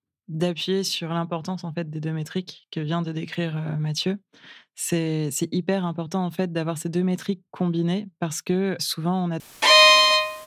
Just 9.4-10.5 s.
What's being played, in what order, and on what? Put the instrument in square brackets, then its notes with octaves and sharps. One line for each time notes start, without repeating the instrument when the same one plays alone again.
[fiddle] D#5 C6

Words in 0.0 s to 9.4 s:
d'appuyer sur l'importance en fait des deux métriques que vient de décrire euh, Mathieu. C'est hyper important en fait d'avoir ces deux métriques combinées parce que souvent on a